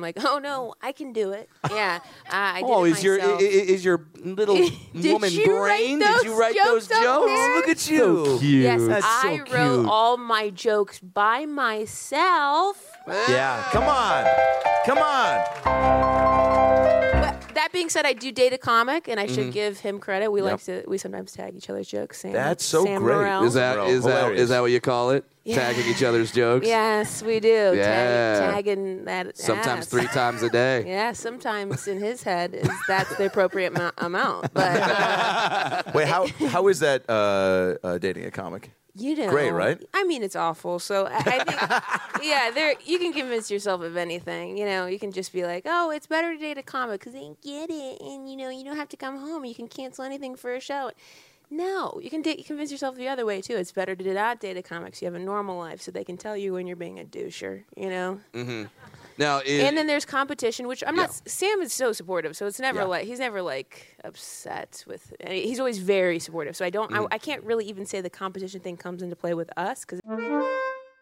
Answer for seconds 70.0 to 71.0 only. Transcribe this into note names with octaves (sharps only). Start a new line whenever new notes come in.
A3
A#4
D4
C5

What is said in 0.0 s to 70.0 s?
like, "Oh no, I can do it." Yeah, uh, I did Oh, it is your myself. i- i- is your little woman you brain? those Did you write jokes those up jokes? there? Look at you. Yes, That's so I wrote cute. all my jokes by myself. Yeah, come on. Come on. But that being said, I do date a comic, and I should Mhm. give him credit. We Yep. like to we sometimes tag each other's jokes. Sam, That's so Sam great. Morril. Is that is that Hilarious. is that what you call it? Yeah. Tagging each other's jokes. Yes, we do. Yeah. Tag, tagging that. Sometimes ass. three times a day. Yeah, sometimes in his head is that's the appropriate mo- amount, but uh, Wait, how how is that uh, uh, dating a comic? You know, Great, right? I mean, it's awful. So I, I think, yeah, there you can convince yourself of anything. You know, you can just be like, oh, it's better to date a comic because they get it, and you know, you don't have to come home. You can cancel anything for a show. No, you can convince yourself the other way too. It's better to not date a comic so you have a normal life, so they can tell you when you're being a doucher. You know. Mm-hmm. Now, is, and then there's competition, which I'm not. Sam is so supportive, so it's never Yeah. like he's never like upset with. He's always very supportive. So I don't. Mm. I, I can't really even say the competition thing comes into play with us because